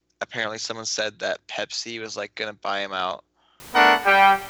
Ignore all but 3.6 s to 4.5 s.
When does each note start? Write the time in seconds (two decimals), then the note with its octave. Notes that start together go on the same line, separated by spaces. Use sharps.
3.74 A3 B3 D4 A#4 F#5
4.05 G3 G5